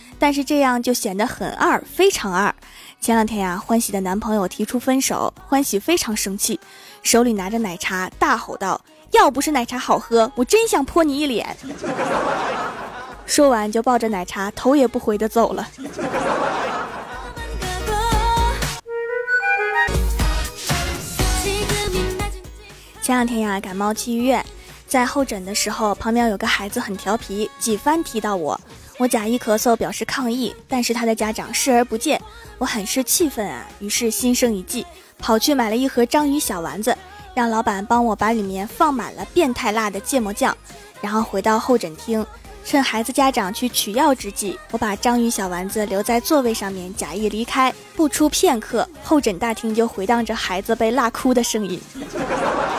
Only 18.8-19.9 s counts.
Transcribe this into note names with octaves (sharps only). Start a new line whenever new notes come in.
A#4
B4
F#6
G5
G#4
A#5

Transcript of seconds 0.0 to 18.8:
但是这样就显得很二，非常二。前两天呀，欢喜的男朋友提出分手，欢喜非常生气，手里拿着奶茶，大吼道：“要不是奶茶好喝，我真想泼你一脸。”说完就抱着奶茶，头也不回的走了。